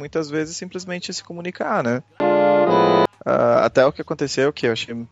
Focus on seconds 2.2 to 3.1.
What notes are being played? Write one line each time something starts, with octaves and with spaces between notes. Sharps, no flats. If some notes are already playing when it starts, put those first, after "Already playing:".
Already playing: D3 G#3 D4 F4
A2 F3 G#3 B3 E4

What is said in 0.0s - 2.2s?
muitas vezes simplesmente se comunicar, né?